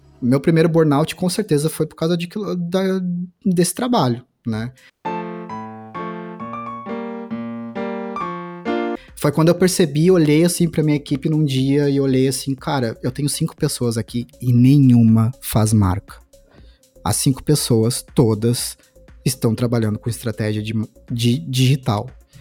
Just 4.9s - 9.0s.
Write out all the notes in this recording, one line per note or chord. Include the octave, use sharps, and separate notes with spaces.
F3 A3 A5
A2 B5
F3 A3 C#6
A#2 C#6
D6
C#6
G3 A#3
A#2
G3 A#3
D6
F3 C#6
A#3 D4 F4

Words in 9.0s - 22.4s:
Foi quando eu percebi, olhei assim para minha equipe num dia e olhei assim, cara, eu tenho cinco pessoas aqui e nenhuma faz marca. As cinco pessoas, todas, estão trabalhando com estratégia de, de digital.